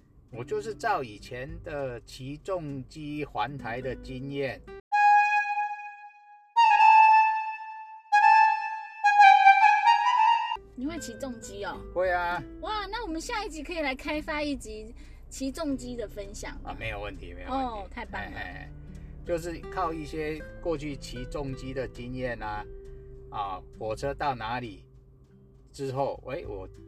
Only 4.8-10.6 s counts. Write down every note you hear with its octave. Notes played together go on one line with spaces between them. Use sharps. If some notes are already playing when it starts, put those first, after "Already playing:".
G#5
A#5
A5
G#5
A5
G#5
A5
G#5
G#5
G5
G5
A5
G#5
A#5
B5
A5
A#5